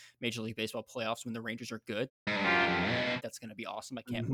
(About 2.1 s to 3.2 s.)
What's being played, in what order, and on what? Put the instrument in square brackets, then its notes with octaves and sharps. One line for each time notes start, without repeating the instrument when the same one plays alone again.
[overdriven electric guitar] G#2
G2
[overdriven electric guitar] F#2 [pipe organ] F4 G4
[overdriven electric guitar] F2
B2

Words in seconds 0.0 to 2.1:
Major League Baseball playoffs when the Rangers are good.